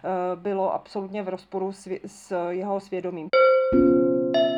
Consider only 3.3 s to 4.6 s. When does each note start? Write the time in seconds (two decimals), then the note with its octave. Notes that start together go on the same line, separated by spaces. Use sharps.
3.33 C5
3.72 B3 C#4 F4
4.34 E5